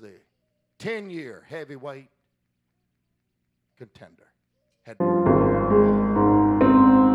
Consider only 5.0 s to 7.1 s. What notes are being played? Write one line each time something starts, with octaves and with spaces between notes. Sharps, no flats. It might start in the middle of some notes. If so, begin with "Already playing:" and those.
Already playing: G2 F3
G#1
G#3
G#2
C4